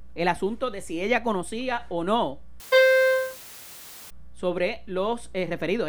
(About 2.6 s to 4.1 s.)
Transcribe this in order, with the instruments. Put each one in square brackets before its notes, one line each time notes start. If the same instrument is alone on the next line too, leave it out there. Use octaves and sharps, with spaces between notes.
[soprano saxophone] C5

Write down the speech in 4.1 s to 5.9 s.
sobre los eh, referidos.